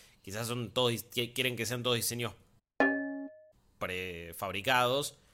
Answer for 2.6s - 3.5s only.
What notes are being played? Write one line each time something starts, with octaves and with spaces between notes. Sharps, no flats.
C#4 G4 C#5 D#5 G#5